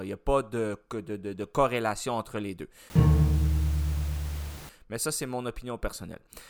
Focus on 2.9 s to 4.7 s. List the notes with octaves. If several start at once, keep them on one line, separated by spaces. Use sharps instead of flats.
D2 A2 D3 D#3